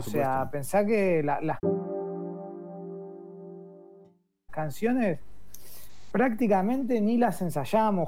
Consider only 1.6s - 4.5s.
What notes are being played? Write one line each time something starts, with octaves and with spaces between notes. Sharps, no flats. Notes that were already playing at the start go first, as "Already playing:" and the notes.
F3 G3 D4 G4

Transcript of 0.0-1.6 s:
o sea, pensá que la- las